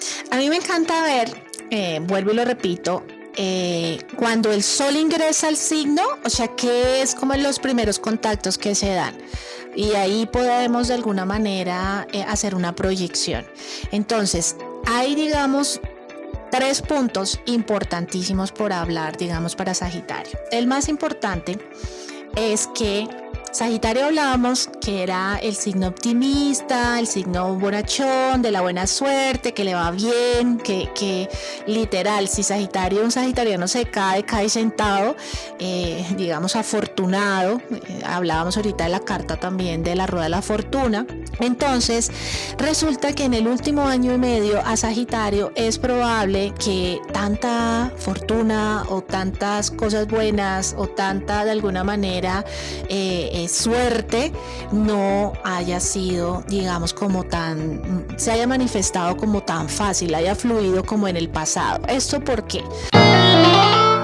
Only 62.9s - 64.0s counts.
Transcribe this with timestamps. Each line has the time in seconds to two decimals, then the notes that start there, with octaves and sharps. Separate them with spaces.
62.94 A#2 F3 A#3 D#4 G#4
63.13 F#4
63.34 E4
63.43 F4
63.53 G4
63.62 G#4
63.72 A4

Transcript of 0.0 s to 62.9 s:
a mí me encanta ver, eh, vuelvo y lo repito, eh, cuando el sol ingresa al signo, o sea, que es como los primeros contactos que se dan. Y ahí podemos de alguna manera eh, hacer una proyección. Entonces, hay, digamos, tres puntos importantísimos por hablar, digamos, para Sagitario. El más importante es que Sagitario hablábamos que era el signo optimista, el signo borachón, de la buena suerte, que le va bien, que, literal, si Sagitario, un Sagitariano se cae, cae sentado, eh, digamos afortunado. Eh, hablábamos ahorita de la carta también de la rueda de la fortuna. Entonces, resulta que en el último año y medio a Sagitario es probable que tanta fortuna o tantas cosas buenas o tanta de alguna manera eh, eh, suerte no haya sido, digamos, como tan, se haya manifestado como tan fácil, haya fluido como en el pasado. ¿Esto por qué?